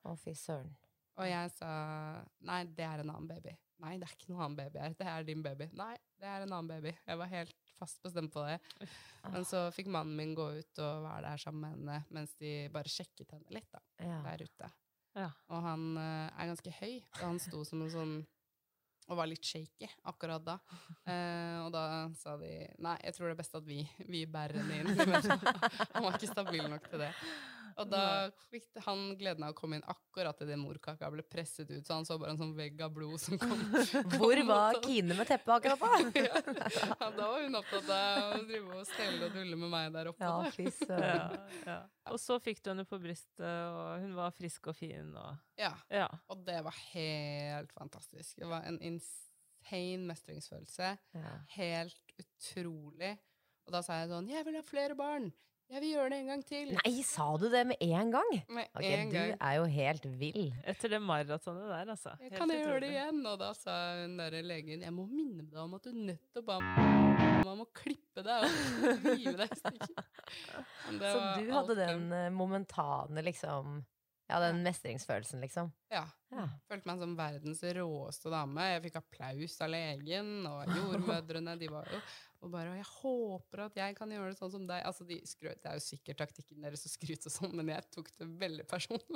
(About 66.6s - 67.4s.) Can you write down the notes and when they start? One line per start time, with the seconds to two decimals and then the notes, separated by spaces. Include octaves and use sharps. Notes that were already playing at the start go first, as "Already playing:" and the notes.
Already playing: F#2
66.77 F2 C#3 G#3 C#4
67.18 C3 F#3 A#3 D#4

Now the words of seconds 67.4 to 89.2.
meg om å klippe deg og rive deg i stykker'. Så du alt hadde den eh, momentane, liksom Ja, den mestringsfølelsen, liksom. Ja. Ja. Følte meg som verdens råeste dame. Jeg fikk applaus av legen, og jordmødrene de var jo og bare og 'Jeg håper at jeg kan gjøre det sånn som deg'. Altså, de skrøt, Det er jo sikkert taktikken deres å skryte og sånn, men jeg tok det veldig personlig.